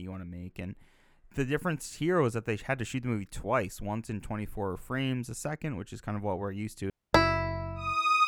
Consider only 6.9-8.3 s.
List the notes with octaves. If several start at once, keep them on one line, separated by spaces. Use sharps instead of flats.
F#1 E4
D#6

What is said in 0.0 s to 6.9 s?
you want to make. And the difference here was that they had to shoot the movie twice, once in 24 frames a second, which is kind of what we're used to.